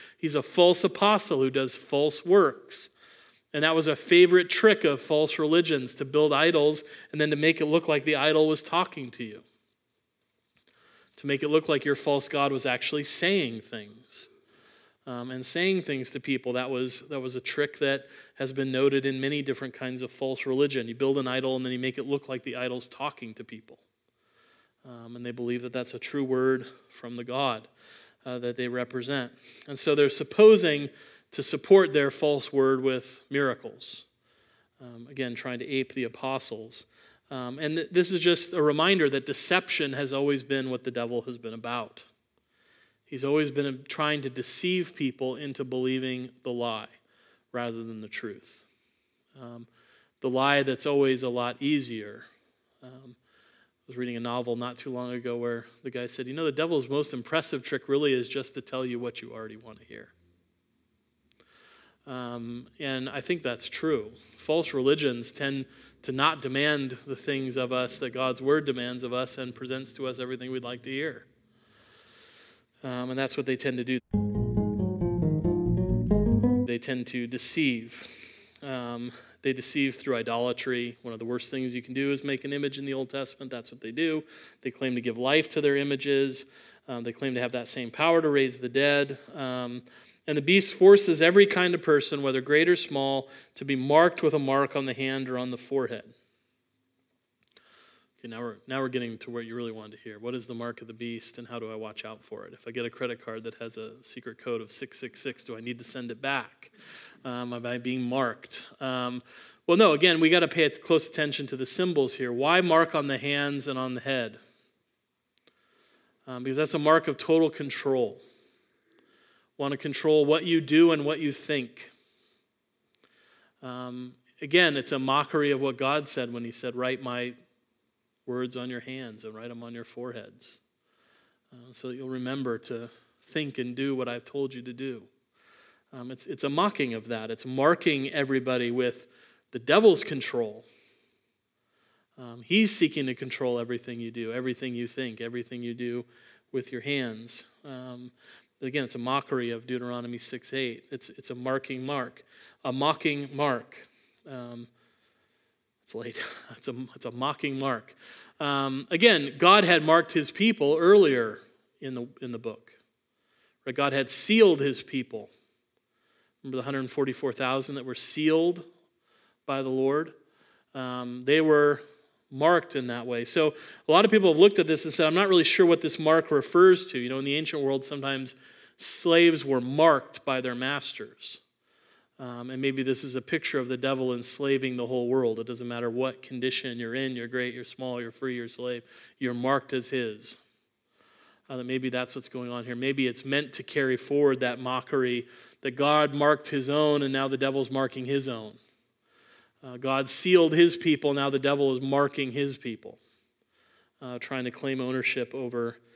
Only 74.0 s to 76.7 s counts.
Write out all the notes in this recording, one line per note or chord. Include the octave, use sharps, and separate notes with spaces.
G#2 G#3
A#1 G#3
G#2 G#3
G#2 F#3
A#1 F3
G#2 D#3
G#2 F3
A#1
F#3
A#1
G#1 G#3
A#3
G#2
B3